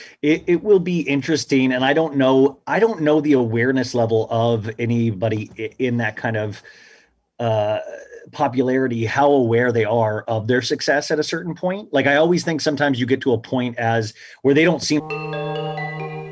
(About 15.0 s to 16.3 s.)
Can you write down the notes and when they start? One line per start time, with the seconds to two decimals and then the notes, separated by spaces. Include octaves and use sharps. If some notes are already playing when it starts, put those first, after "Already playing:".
Already playing: D#3
15.10 A4
15.33 D5
15.55 A#4
15.77 F#5
16.00 G4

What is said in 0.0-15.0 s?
it, it will be interesting, and I don't know, I don't know the awareness level of anybody in that kind of uh, popularity, how aware they are of their success at a certain point. Like I always think sometimes you get to a point as where they don't seem